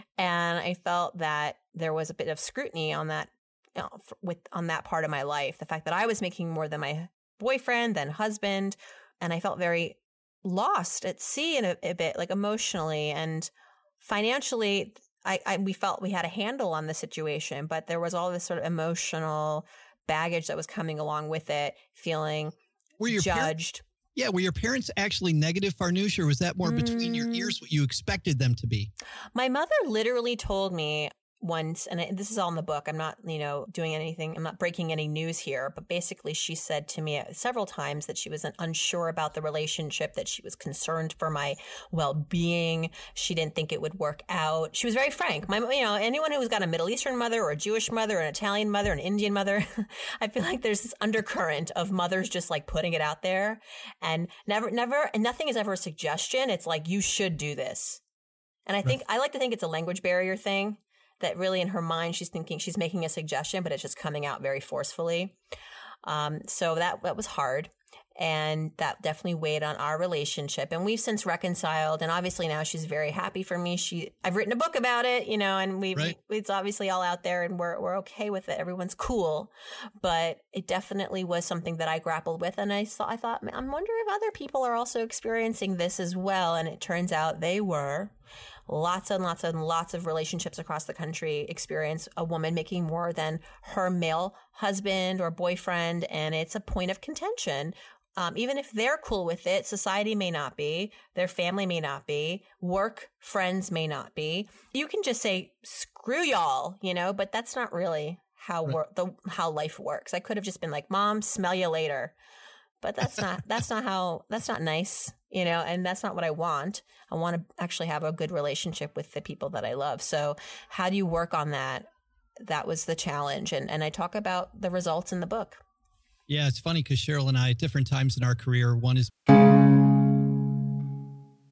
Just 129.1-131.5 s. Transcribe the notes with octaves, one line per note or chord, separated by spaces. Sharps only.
C#3 G#3